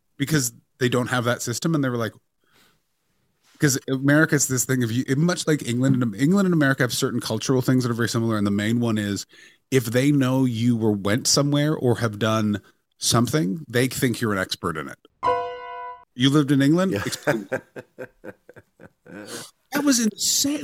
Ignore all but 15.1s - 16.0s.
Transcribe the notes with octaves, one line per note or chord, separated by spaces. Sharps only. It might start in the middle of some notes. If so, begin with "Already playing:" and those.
B4 F5 B5 C6